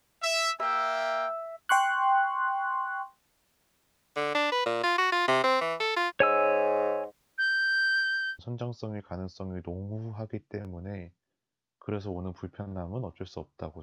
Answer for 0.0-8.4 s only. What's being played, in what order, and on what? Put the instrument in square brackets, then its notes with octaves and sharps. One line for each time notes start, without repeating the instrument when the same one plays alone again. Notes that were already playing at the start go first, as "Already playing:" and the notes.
[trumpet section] E5
[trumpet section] A#3 G5 [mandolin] E5
[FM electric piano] G5 C6 C#6 F#6
[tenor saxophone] D3
D4
B4
A#2
F4
F#4
F4
C3
C4
E3
A4
F4
[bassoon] G#2 [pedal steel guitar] C#5 G#5 E6
[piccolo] G6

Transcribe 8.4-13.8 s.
선정성의 가능성이 농후하기 때문에 그래서 오는 불편함은 어쩔 수 없다고